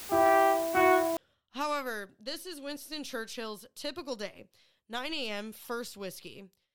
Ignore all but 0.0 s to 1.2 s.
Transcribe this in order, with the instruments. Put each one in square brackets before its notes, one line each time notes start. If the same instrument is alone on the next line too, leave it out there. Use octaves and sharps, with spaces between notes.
[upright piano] E4 [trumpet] G4
[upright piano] E4 [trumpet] F#4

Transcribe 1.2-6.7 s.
However, this is Winston Churchill's typical day 9 a.m., first whiskey.